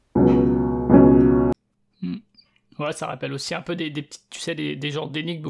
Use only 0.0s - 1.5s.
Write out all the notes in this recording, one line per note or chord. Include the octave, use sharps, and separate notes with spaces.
C#2 B2 F#3 C#4
C#2 B2 F#3 C#4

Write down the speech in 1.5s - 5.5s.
Hmm. Ouais, ça rappelle aussi un peu des, des petites, tu sais, des, des genres d'énigmes